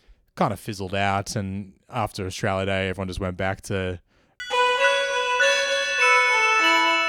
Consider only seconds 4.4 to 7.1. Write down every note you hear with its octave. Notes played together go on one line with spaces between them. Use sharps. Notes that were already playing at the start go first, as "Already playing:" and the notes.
Already playing: F#6 B6 F#7
B4
C#5 F#6 B6 E7
B4
C#5 F#6 A6 E7
C#5
B4 E6 C#7 E7
A4
E4 A6 C#7 F#7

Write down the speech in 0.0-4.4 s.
kind of fizzled out. And after Australia Day, everyone just went back to